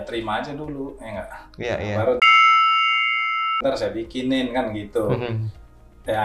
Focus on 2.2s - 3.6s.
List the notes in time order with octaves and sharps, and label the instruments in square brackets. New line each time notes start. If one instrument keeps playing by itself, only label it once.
[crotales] E6 C7 C#7 F7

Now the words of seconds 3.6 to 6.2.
ntar saya bikinin kan gitu. Mhm. Ya